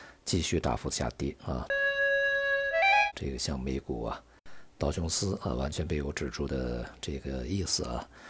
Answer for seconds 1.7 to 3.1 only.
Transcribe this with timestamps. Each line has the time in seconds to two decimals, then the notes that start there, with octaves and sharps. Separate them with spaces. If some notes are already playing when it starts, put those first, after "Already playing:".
Already playing: C#5
2.72 E5
2.82 G5
2.93 G#5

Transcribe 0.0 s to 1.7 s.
继续大幅下跌啊。